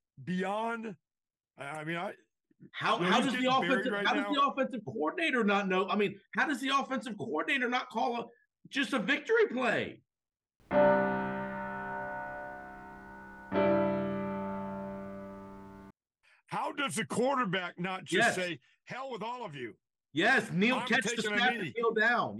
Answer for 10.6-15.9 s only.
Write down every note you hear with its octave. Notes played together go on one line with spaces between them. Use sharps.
C2 C3 G3 D4
G2 G3 E4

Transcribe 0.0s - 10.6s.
beyond I mean I how, how does the offensive right how now? does the offensive coordinator not know? I mean, how does the offensive coordinator not call a just a victory play?